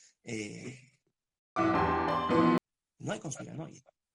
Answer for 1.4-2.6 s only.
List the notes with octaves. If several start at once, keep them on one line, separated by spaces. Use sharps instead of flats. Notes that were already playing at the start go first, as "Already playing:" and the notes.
B1 E4 F#5 D6
E2 D4 G4 C6
D5 C6
B1 E3 F3 B3 C6